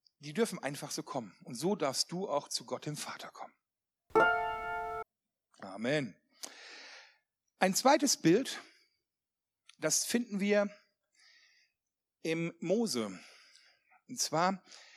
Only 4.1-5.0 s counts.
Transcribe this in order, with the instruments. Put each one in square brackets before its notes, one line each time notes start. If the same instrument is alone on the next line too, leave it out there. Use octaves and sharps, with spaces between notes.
[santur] A4 F5